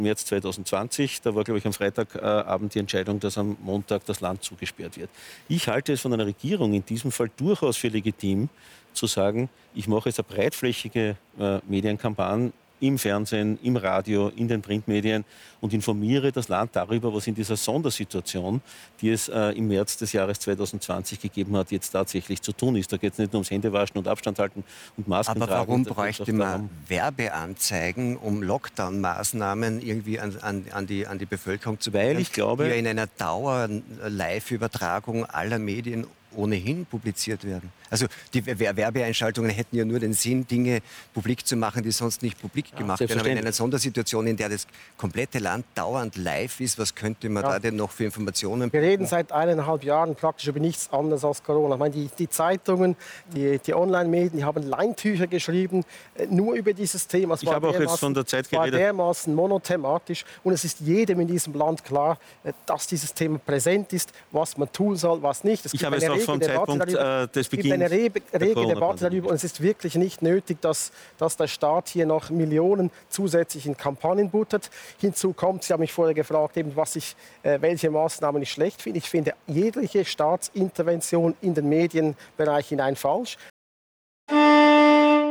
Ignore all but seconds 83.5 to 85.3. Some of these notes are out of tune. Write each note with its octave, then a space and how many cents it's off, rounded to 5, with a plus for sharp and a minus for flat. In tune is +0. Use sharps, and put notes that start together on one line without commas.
D4 +20